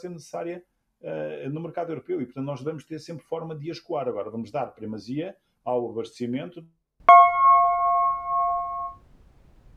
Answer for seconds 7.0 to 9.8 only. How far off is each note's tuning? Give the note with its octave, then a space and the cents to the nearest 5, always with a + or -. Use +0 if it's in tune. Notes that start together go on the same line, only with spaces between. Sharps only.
F5 +0 C#6 -30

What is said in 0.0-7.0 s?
ser necessária uh, no mercado europeu. E, portanto, nós devemos ter sempre forma de escoar. Agora, vamos dar primazia ao abastecimento